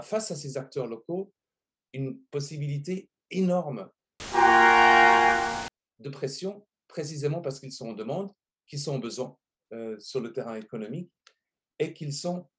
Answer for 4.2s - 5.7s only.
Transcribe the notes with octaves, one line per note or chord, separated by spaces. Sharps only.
A#3 F4 F#4 G5 G#5 A#5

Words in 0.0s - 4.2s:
face à ces acteurs locaux une possibilité énorme